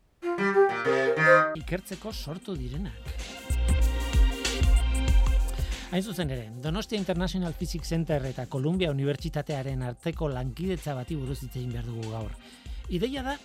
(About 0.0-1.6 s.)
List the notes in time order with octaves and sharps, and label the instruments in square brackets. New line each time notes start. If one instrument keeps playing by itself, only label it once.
[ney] F4
[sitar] G3
[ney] G4
[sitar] A#2
[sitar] C3 [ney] A#4
[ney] A#4
[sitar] D#3
[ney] C5